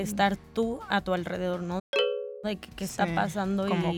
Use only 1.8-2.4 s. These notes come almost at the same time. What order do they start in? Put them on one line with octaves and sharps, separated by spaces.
C#5 G#4 B4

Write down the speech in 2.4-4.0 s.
De qué, qué está Sí, pasando Como y...